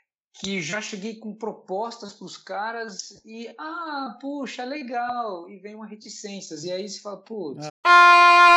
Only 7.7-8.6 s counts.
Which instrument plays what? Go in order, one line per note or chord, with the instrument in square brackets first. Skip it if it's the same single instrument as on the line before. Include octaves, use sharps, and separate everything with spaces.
[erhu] F4